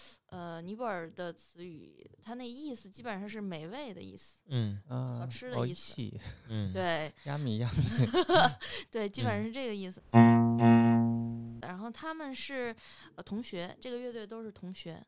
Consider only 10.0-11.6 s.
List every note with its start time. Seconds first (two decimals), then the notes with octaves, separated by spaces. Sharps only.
10.14 A#2
10.60 A#2